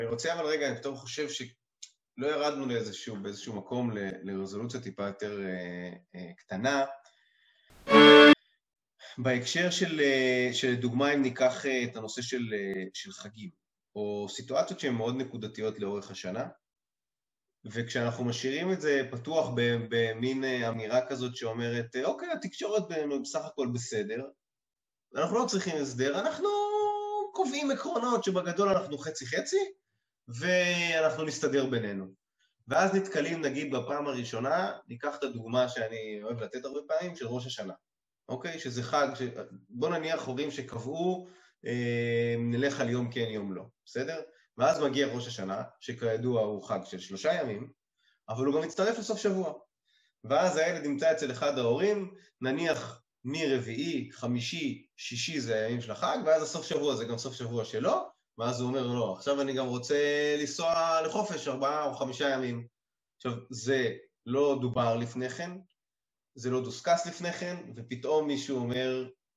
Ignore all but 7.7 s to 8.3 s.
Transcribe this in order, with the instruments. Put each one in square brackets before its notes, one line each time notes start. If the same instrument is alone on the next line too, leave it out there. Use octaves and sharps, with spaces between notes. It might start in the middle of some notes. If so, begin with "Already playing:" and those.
[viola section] D3 A3 D4 C#5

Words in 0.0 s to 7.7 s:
אני רוצה אבל רגע, אני פתאום חושב שלא ירדנו לאיזשהו, באיזשהו מקום לרזולוציה טיפה יותר אה, אה, קטנה,